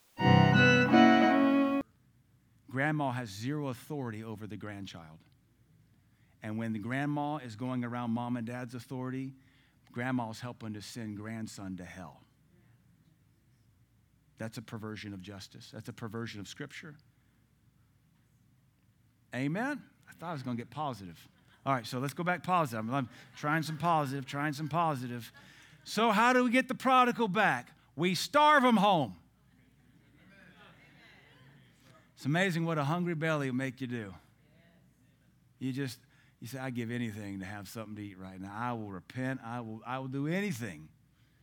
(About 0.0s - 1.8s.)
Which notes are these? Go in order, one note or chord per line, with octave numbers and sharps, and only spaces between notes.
G2 C3 E3 F#5 A#5
B3 E6 F#6
A#3 C#4 E4 D#5 F#5
C#4